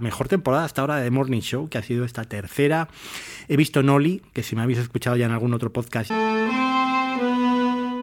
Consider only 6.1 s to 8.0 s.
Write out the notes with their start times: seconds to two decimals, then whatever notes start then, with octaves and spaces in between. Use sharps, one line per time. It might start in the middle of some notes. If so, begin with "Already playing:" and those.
Already playing: A3 A4
6.50 C4 C5
7.19 B3 B4